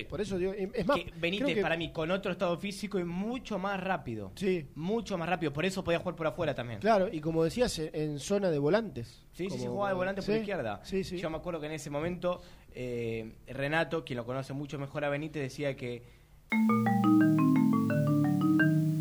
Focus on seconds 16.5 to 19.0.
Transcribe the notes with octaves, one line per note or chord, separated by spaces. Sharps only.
A3
A#2
G3
D#4
D#3
C4
A3
A2
D3
D4
F#3
D#4
D#3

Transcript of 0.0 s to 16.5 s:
Por eso digo, es más. Que Benítez que- para mí con otro estado físico y mucho más rápido. Sí. Mucho más rápido, por eso podía jugar por afuera también. Claro, y como decías, en, zona de volantes. Sí, sí, Como- sí, jugaba de volante por Sí, izquierda. Sí, sí. Yo me acuerdo que en ese momento eh, Renato, quien lo conoce mucho mejor a Benítez, decía que